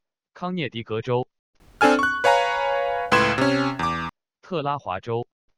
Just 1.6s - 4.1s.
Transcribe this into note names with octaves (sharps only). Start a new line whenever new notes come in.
C4 D4 A4 G#5 F6
C#6 F#6
B4 C#5 F5 G#5 A#5
C#2 A2 B4 C6 G#6 E7
C3 C#4
E2 D6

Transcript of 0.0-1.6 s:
康涅狄格州、